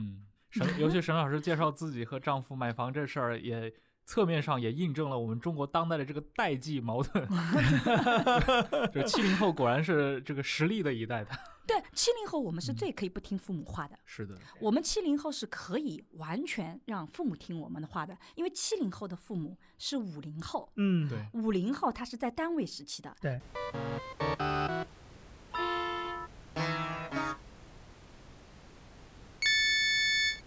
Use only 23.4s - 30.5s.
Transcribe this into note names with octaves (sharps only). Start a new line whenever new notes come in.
B4 D5
A#2 C#3
C5
D#2 C#3 A4 A#4 D5 C#6
D2 G4 F#5 D#6 E6
E3 F#4
F4 A4 B5 E6 A6
D#3 E3
C#3 D#4
A6 C#7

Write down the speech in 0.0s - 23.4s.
嗯，沈，尤其沈老师介绍自己和丈夫买房这事儿，也侧面上也印证了我们中国当代的这个代际矛盾。就七零后果然是这个实力的一代的。对，七零后我们是最可以不听父母话的，是的，我们七零后是可以完全让父母听我们的话的，因为七零后的父母是五零后，嗯，对，五零后他是在单位时期的，对。